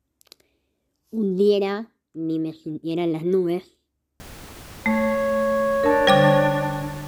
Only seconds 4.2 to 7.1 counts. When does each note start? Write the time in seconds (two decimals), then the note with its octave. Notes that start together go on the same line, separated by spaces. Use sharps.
4.86 A3 C#5
5.83 D4 A#4 A5
6.07 D3 G3 C5 G5 D6